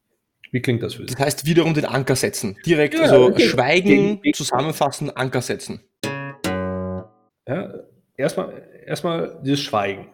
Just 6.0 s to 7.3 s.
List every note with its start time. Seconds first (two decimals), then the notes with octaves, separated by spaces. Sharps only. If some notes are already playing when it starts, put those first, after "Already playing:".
6.03 C#3
6.44 F#2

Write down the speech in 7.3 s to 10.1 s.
Ja, erstmal, erstmal dieses Schweigen.